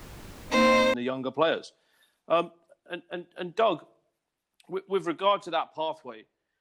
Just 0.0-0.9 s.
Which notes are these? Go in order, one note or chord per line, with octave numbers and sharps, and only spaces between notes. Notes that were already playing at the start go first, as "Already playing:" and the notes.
A#3 C4 D#4 C5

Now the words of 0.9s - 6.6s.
the younger players. Um, and, and and Doug, with, with regard to that pathway,